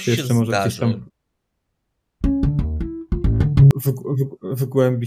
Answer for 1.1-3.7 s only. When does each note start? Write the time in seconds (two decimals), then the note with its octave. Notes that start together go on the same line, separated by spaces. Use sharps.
2.24 C#4
2.43 D3
2.59 D#2
2.80 E4
3.12 F4
3.24 A1
3.40 D3
3.57 C#3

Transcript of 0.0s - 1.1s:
Czy się jeszcze może zdarzy, tam